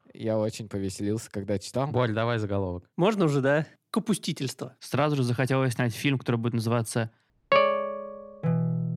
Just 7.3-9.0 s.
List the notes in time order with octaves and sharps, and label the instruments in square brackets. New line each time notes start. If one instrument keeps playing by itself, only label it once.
[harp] G#3 A4 E7 [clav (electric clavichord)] C#5 D5
[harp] B2 E3